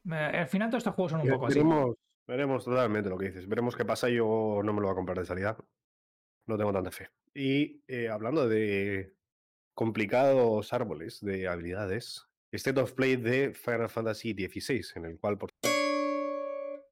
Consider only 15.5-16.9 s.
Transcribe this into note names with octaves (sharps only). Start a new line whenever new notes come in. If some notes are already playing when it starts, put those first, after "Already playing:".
D4 C#5